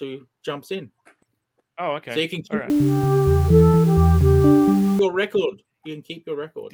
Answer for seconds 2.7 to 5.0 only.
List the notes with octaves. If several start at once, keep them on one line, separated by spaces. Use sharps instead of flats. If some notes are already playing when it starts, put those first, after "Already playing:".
Already playing: D4
C#3 G4
C#3
E2
E3 A4
E3
G4
E2
C#3 G4
D4
G3